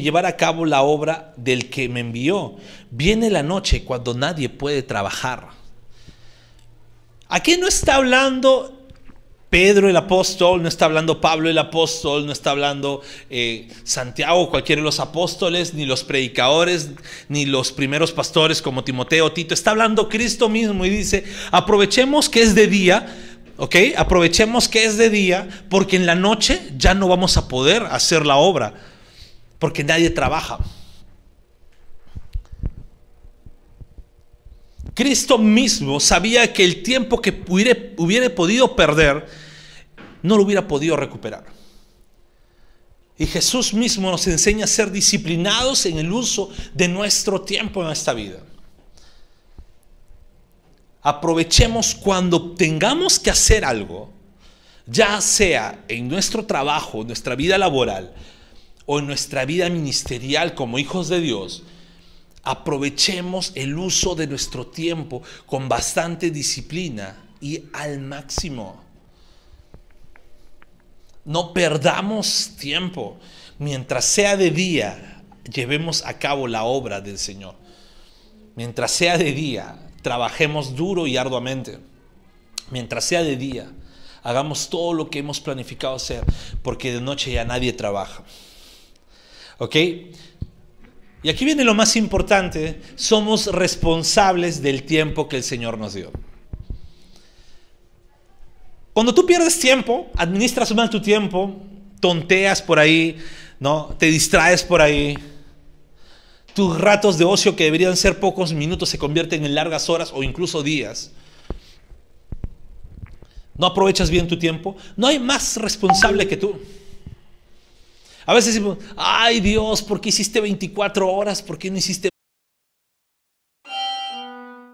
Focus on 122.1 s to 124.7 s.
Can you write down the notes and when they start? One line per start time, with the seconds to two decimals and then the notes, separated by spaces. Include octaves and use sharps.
123.67 E5 G5 F6
124.12 B3